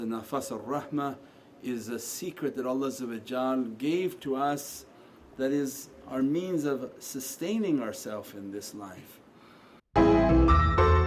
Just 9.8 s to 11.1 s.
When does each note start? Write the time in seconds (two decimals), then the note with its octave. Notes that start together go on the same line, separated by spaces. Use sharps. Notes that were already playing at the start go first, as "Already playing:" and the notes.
9.96 A1 G3 A3 C4 E4 G#4
10.29 B1 E3
10.48 A1 D#2 A3 D6 E6 A#6
10.78 E2 F#4 A4 C5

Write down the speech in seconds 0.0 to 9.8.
nafas al-rahmah is a secret that Allah gave to us that is our means of sustaining ourselves in this life.